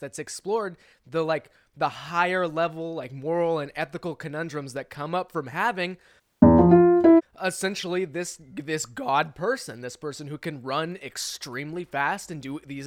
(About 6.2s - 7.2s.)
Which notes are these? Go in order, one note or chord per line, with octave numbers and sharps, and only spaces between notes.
E2
F3
F4
E4